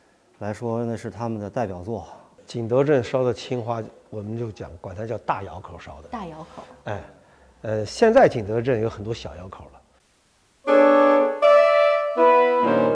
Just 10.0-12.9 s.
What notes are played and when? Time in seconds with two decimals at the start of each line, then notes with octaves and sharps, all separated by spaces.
10.66 B3 D4 G#4 A4 C#5
11.42 D5 E5
12.16 B3 E4 B4
12.63 G2 A#2 D#3 A#3 C#4 C5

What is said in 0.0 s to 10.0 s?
来说，那是他们的代表作。景德镇烧的青花，我们就讲管它叫大窑口烧的。大窑口。哎，呃，现在景德镇有很多小窑口了，